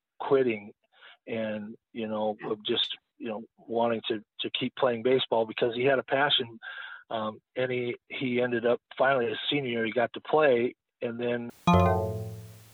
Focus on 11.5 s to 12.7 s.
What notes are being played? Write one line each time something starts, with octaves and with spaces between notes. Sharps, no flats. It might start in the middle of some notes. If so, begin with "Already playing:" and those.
F3
F#2
F3
A2